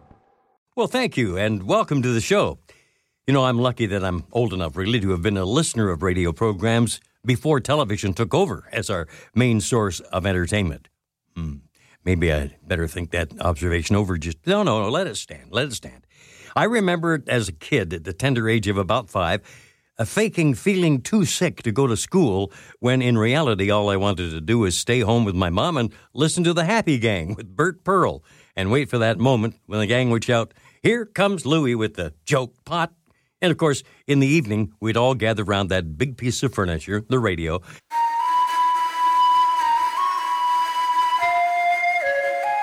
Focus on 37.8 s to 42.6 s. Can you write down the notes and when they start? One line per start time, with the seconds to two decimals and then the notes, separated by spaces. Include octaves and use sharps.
37.92 A#5
38.20 B5
38.47 B5
38.74 B5
39.57 B5
39.62 A#5
39.77 B5
39.97 C#6
40.18 B5
41.20 F5
42.02 C#5
42.22 F5
42.44 G#5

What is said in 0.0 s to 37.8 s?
Well, thank you, and welcome to the show. You know, I'm lucky that I'm old enough really to have been a listener of radio programs before television took over as our main source of entertainment. Hmm. Maybe I better think that observation over just. No, no, no, let it stand. Let it stand. I remember as a kid at the tender age of about five, faking feeling too sick to go to school when in reality all I wanted to do was stay home with my mom and listen to the Happy Gang with Bert Pearl and wait for that moment when the gang would shout, Here comes Louie with the joke pot. And of course, in the evening, we'd all gather around that big piece of furniture, the radio,